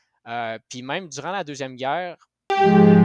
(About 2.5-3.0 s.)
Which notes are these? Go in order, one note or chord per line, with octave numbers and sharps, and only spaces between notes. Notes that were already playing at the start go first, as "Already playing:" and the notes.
Already playing: G4
G#2 F3 G#3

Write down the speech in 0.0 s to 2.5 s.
Euh, puis même durant la Deuxième Guerre,